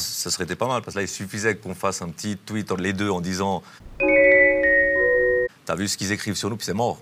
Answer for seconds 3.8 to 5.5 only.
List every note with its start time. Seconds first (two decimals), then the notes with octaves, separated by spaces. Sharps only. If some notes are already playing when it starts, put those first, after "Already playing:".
4.00 D#4 F#4 C#5 D#7
4.08 C#7
4.16 B6
4.24 C#7
4.32 B6
4.63 A#6
4.95 F#4 B4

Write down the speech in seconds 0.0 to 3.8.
ça serait été pas mal. Parce que là, il suffisait qu'on fasse un petit tweet entre les deux en disant